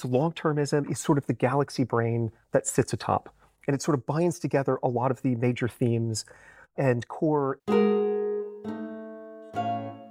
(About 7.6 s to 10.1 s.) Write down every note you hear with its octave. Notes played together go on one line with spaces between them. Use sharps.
G#3 F#4 G#4 A#4
A3 D#4
A2 C#4 F5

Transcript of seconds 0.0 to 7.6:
long termism is sort of the galaxy brain that sits atop. And it sort of binds together a lot of the major themes and core